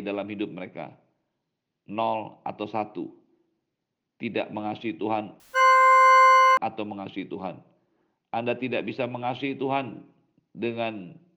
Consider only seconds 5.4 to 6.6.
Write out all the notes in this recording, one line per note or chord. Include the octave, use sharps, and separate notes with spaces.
C5 F#6